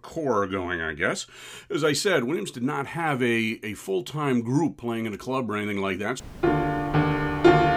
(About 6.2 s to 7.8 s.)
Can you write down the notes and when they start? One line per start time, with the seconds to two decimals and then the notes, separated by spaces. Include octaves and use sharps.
6.43 D#2 D3 F4
6.94 D#2 D3
7.44 D#2 D3 F4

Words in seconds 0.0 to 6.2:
core going, I guess. As I said, Williams did not have a, a full time group playing in a club or anything like that,